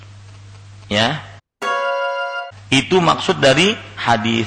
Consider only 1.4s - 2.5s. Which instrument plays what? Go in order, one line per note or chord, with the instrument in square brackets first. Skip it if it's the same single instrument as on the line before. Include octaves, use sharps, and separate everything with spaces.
[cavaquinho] B4 C#5 [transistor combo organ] F5